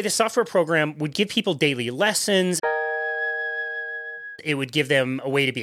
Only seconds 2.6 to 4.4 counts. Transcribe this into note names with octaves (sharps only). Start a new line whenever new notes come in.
A#4 D#5 G5 G#6